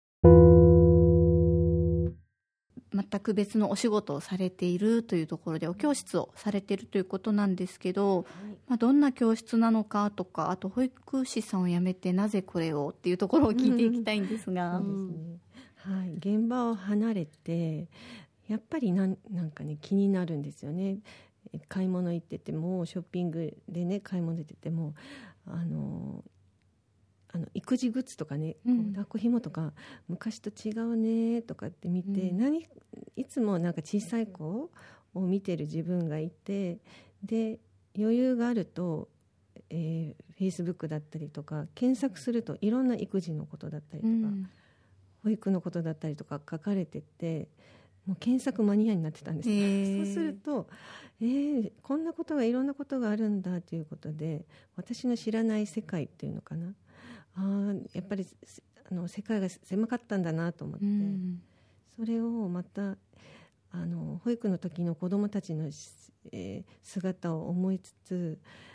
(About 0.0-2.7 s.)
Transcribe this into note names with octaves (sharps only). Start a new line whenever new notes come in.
E2 G2 E3 F4 B4